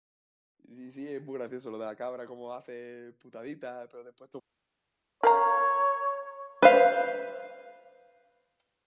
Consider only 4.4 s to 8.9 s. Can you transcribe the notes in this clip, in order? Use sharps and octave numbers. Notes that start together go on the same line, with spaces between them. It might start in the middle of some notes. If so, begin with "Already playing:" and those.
A#4 C#5 F5 A#5
B4 C5 F5